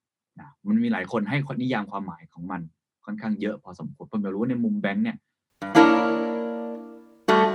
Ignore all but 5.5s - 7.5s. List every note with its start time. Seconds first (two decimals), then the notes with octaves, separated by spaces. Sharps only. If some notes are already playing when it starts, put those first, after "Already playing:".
5.62 G2
5.75 A#3 D4 E4 A#4 C#5 D#5
7.28 G3 A3 F#4